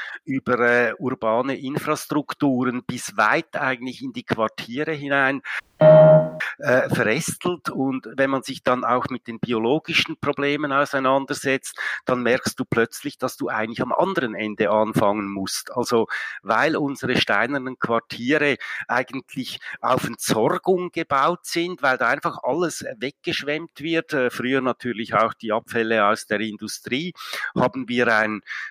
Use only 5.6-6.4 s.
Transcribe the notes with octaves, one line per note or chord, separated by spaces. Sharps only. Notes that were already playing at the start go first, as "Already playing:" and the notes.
E2 D#3 D#5